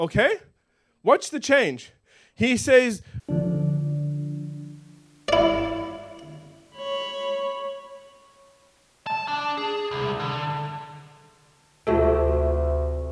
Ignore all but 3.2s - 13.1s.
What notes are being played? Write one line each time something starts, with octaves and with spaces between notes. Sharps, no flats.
D3 F3 D4
E4 D5
C#5 B5
A5
D4
G#4
C2
D3
D2 C3 A3 F4 F#4 A4